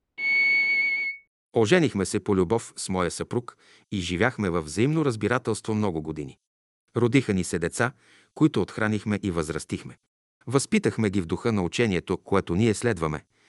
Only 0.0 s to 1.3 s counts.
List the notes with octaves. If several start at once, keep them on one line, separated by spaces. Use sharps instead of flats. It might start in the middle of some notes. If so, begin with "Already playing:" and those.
C#7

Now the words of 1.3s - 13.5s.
Оженихме се по любов с моя съпруг и живяхме във взаимно разбирателство много години. Родиха ни се деца, които отхранихме и възрастихме. Възпитахме ги в духа на учението, което ние следваме,